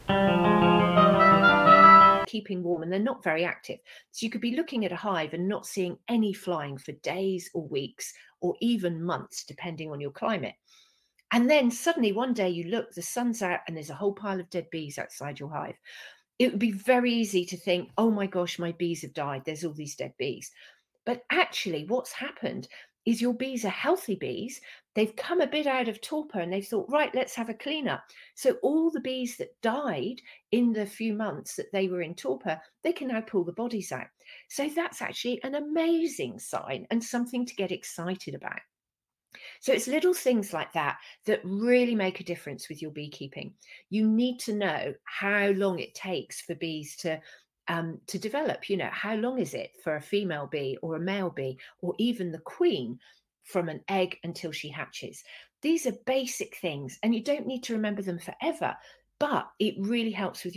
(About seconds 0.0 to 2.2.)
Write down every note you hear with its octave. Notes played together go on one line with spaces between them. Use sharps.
G3
F3
G#3
F3
F3
G3 D#5
G3
E5
E3
F5
D4
G3 E5
E4
G3